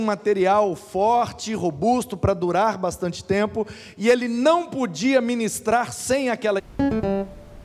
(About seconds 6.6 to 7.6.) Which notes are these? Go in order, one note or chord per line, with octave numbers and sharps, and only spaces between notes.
C#4
A3
G3